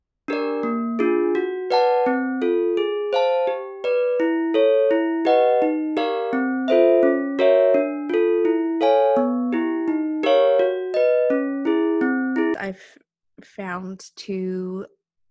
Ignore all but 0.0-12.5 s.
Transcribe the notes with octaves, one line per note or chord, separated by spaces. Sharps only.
D4 G4 A#4 D5
A#3
D4 F4 G#4
F#4
B4 D5 F#5 A5
C4
F4 A4
G#4
C5 F5 A5
G4
B4 D5
E4
A4 C#5
E4
G4 B4 D#5 F#5
D#4
G4 A#4 D5 F5
C4
F4 A4 C5 E5
C#4
F#4 A#4 C#5 E5
D4
F4 A4
E4
A4 C#5 F5 G#5
B3
E4 G4
D#4
G4 A#4 C#5 F5
F#4
B4 D#5
C#4
E4 G#4
C4
E4 G#4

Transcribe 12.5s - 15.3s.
I've found to